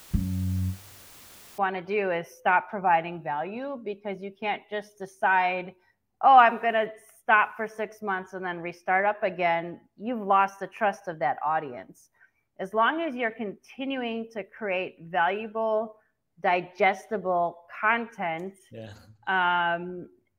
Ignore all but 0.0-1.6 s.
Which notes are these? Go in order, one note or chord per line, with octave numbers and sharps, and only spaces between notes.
F#2